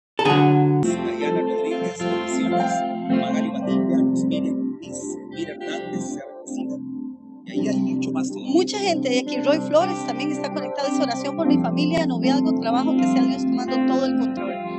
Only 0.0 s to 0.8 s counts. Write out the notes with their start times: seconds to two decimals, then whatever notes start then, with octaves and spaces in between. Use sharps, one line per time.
0.19 A4
0.25 D3 F#3 G#4